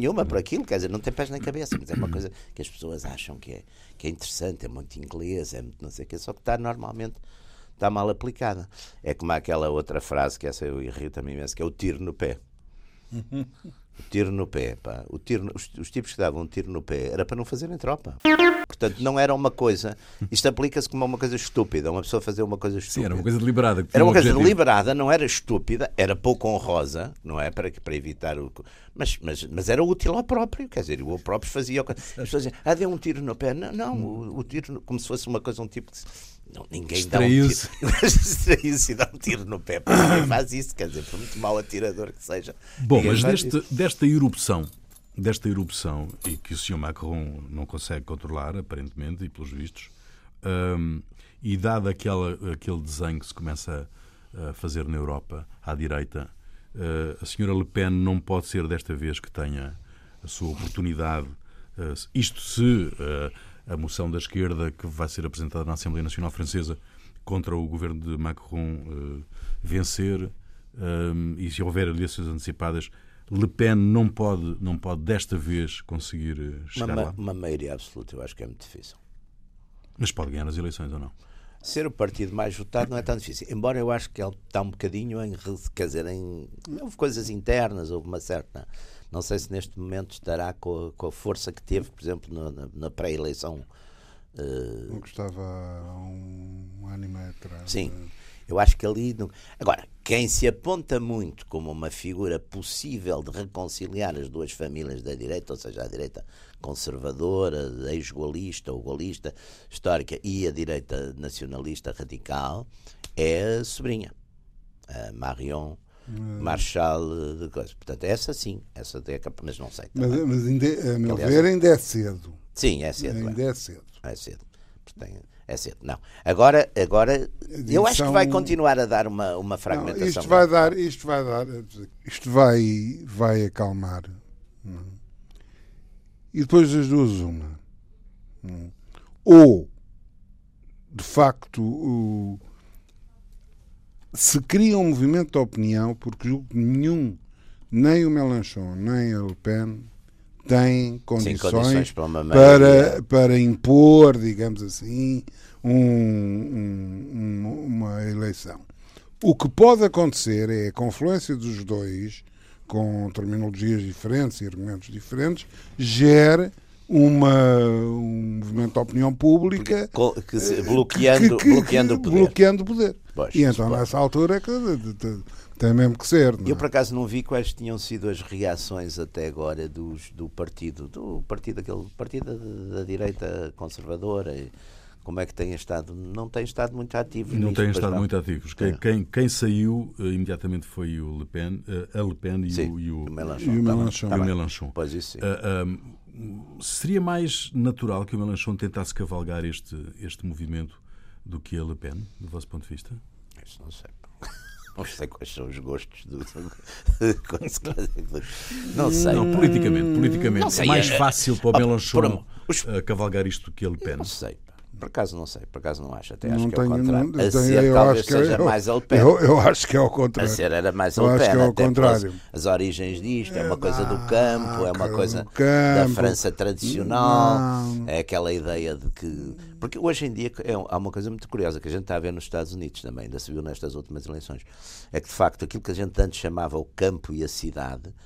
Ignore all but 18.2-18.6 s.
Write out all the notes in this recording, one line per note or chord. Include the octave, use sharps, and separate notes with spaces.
D#4
F4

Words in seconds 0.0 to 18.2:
nenhuma por aquilo, quer dizer, não tem pés nem cabeça, mas é uma coisa que as pessoas acham que é, que é interessante, é muito inglês, é muito não sei o quê, só que está normalmente está mal aplicada. É como aquela outra frase que essa eu irrita-me imenso, que é o tiro no pé. O tiro no pé, pá. O tiro, os, os, tipos que davam um tiro no pé era para não fazerem tropa.